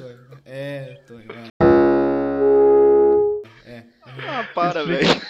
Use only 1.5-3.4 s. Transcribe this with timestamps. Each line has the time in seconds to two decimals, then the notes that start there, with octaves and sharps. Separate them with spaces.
1.61 C#2
2.40 G#4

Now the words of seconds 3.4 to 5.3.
é, é. Ah, para, Explica- velho.